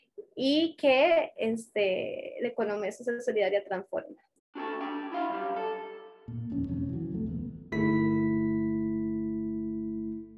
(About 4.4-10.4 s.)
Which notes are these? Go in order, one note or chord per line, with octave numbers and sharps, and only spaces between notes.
D4 F#4 G#4 A4
D4 G5
E4 F#4 F5
F#2 G3
A4
A#2
D#1 F2 C4 C#4
A1 F2 C3 C#4
E3 F#3
C2 F2 A3
D#1 A1 G3 B3
G1 A3 E4 B6